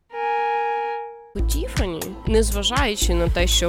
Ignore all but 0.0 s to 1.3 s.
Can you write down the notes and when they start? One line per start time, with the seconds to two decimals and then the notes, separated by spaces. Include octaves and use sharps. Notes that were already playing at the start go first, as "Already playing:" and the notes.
0.13 A#4 G#5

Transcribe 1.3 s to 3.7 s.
у Тіфані, незважаючи на те, що